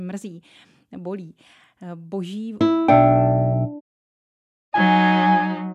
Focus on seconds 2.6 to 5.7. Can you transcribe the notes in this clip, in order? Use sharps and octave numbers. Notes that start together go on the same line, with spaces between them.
E4
B1 D4 E5 G5
F#3 D#4 G#5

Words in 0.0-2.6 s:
mrzí bolí. Boží